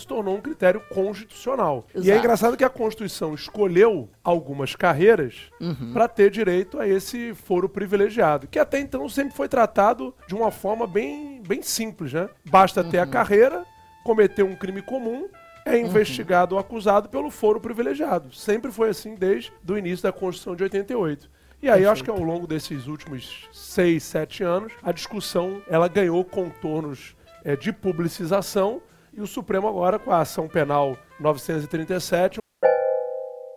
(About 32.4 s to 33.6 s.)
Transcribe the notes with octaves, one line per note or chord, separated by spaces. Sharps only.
B4 C5 D#5 G5 G#5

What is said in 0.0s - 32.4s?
se tornou um critério constitucional. E é Exato. engraçado que a Constituição escolheu algumas carreiras Uhum. para ter direito a esse foro privilegiado, que até então sempre foi tratado de uma forma bem, bem simples, né? Basta ter Uhum. a carreira, cometer um crime comum, é investigado ou acusado pelo foro privilegiado. Sempre foi assim desde o início da Constituição de 88. E aí, eu acho que ao longo desses últimos seis, sete anos, a discussão ela ganhou contornos é, de publicização e o Supremo agora, com a ação penal 937,